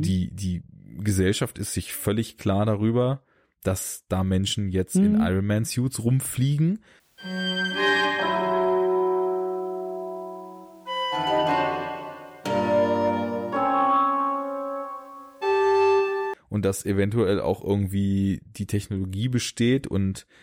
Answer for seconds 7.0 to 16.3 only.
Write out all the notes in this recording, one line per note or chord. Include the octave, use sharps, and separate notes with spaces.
F#3 G6
D4 G4 G#5 C6 G6 A#6
F#3 E4
C5 B5
F2 D#3 E3 F#5 A5
D#4 G4
D3 D4 F#4 C5 C#5
G2 A#2 A#4 D5
C4 C#4 C#5
G4 A5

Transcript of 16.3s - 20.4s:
und dass eventuell auch irgendwie die Technologie besteht und